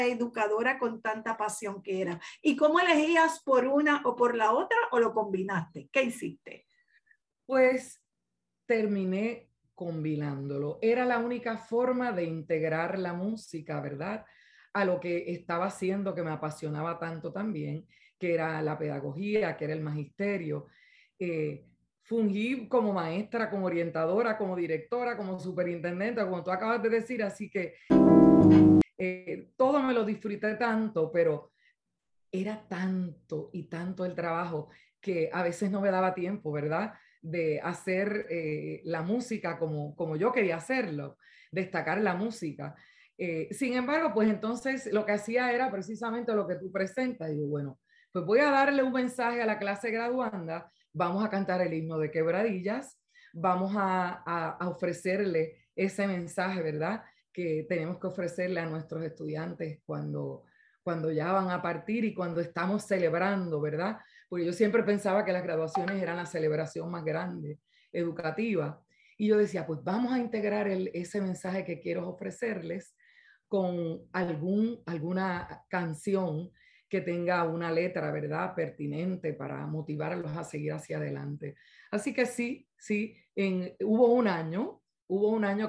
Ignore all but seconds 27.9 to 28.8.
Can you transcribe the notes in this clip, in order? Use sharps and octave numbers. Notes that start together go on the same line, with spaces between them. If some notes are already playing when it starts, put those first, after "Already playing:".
Already playing: D#3 G3 C4 E4
D#3 G3 C4 E4
G#2 D#3 F#3